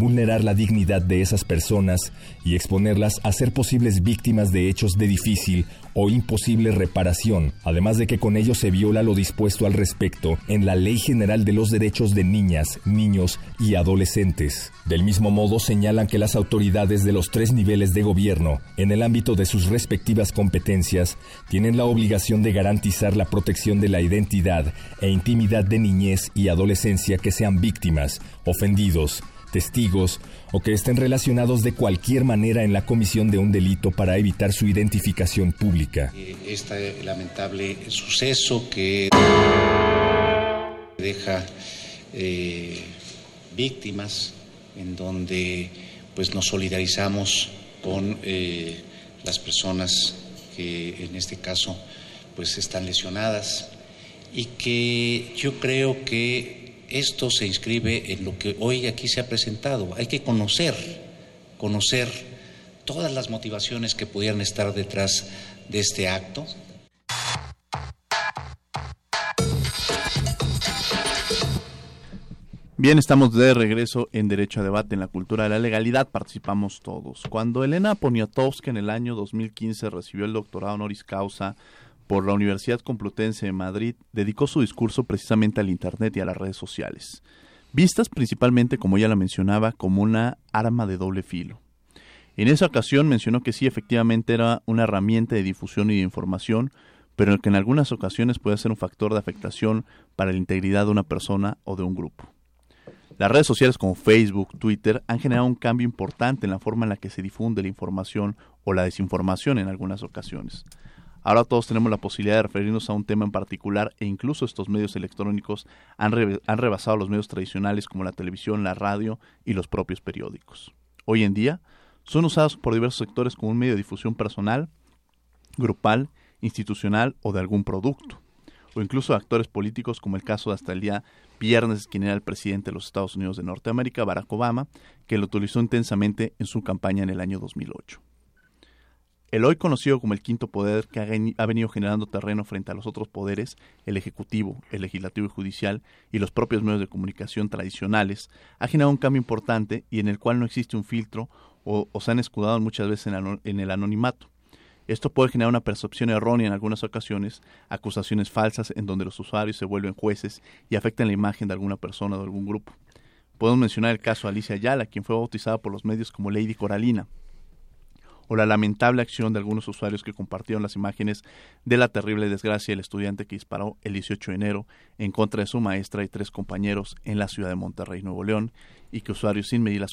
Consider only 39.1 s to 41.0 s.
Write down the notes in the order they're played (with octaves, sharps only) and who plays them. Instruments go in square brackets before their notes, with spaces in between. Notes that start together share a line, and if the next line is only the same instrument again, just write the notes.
[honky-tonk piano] G#1 B5 [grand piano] D2 G2 G#3 [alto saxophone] A3 [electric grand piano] F4 G#4